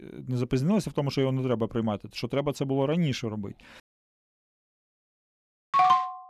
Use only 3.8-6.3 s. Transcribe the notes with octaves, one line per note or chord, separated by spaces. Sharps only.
C#6
F#5
D6
C6